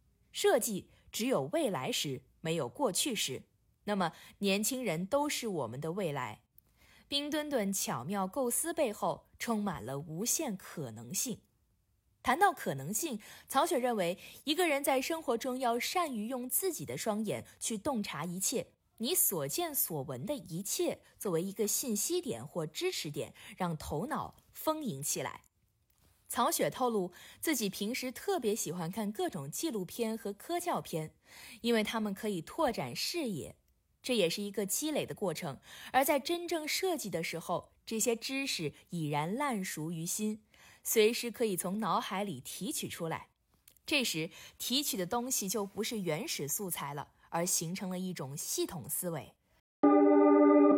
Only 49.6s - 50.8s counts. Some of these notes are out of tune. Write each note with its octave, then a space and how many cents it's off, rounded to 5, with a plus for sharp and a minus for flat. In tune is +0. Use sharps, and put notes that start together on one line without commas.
D4 +0 G4 +45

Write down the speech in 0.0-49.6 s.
设计只有未来时，没有过去时。那么，年轻人都是我们的未来。冰墩墩巧妙构思背后，充满了无限可能性。谈到可能性，曹雪认为，一个人在生活中要善于用自己的双眼去洞察一切，你所见所闻的一切，作为一个信息点或支持点，让头脑。丰盈起来。曹雪透露，自己平时特别喜欢看各种纪录片和科教片，因为他们可以拓展视野，这也是一个积累的过程。而在真正设计的时候，这些知识已然烂熟于心，随时可以从脑海里提取出来。这时提取的东西就不是原始素材了，而形成了一种系统思维。